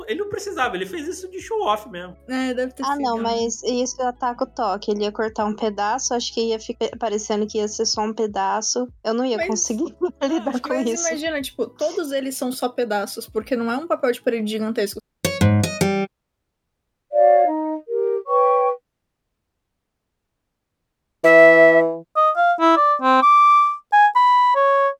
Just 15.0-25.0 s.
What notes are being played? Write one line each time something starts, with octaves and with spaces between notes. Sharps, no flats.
C#5
G#2
D#5
G3
F#4 C#5 D5 F5
D#4 D#5
G4 A#4
B4 C#5 G5 C#6
E3 E5
D#5
F5
E4
D5
C4
D6
G#5
B5
C#5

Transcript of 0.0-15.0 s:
Ele não precisava, ele fez isso de show off mesmo. É, deve ter Ah, sido. não, mas isso ataca o toque. Ele ia cortar um pedaço, acho que ia ficar parecendo que ia ser só um pedaço. Eu não ia Mas- conseguir lidar com Mas isso. imagina, tipo, todos eles são só pedaços, porque não é um papel de parede gigantesco,